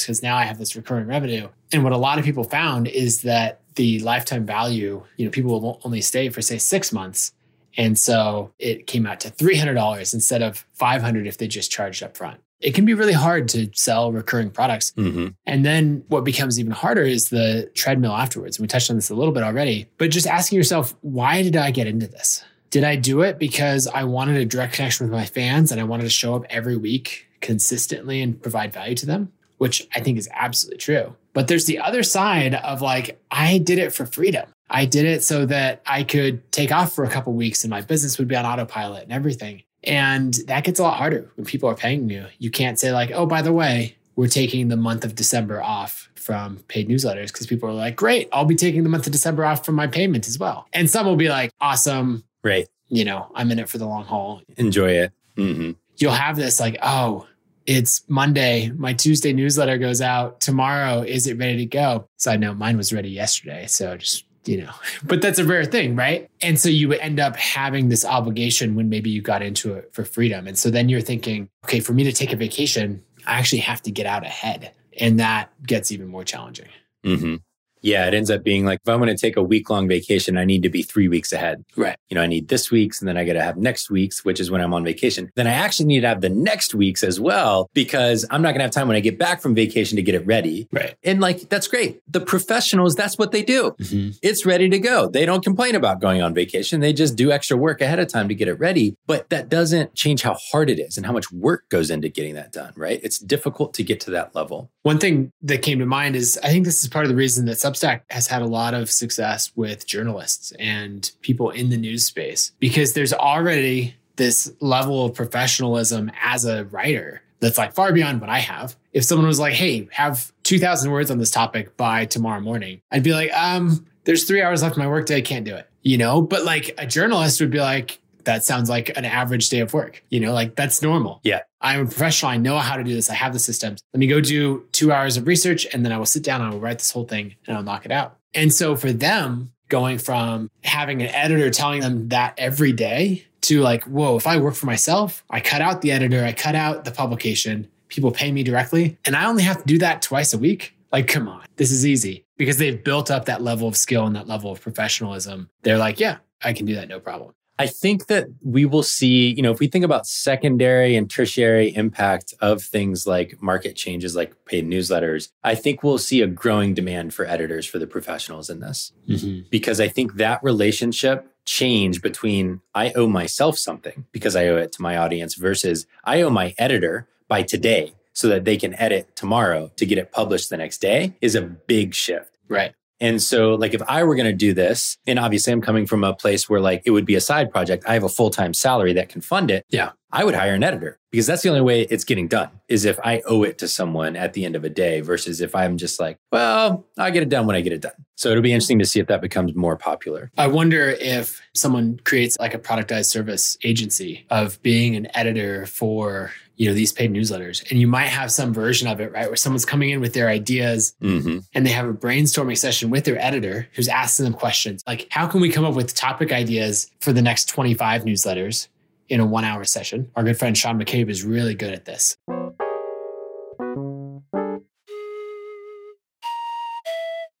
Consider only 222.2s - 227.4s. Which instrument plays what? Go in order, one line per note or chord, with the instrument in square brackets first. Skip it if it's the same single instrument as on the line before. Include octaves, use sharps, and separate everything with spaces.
[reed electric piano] F3 B3 C5 C#5
G4 G#4 A#4 C#5 D#5
B3 F#4 B4
C#3
G3 D4 G#4 A4
[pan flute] G#4
A#5
E5